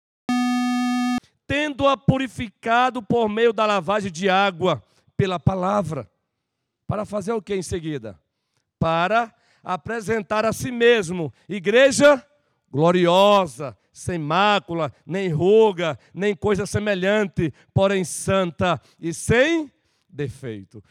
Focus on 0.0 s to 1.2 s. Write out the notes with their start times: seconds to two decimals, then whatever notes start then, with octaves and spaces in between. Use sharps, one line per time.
0.29 B3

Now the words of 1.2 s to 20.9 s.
tendo-a purificado por meio da lavagem de água pela palavra. Para fazer o que em seguida? Para apresentar a si mesmo igreja gloriosa, sem mácula, nem ruga, nem coisa semelhante, porém santa e sem defeito.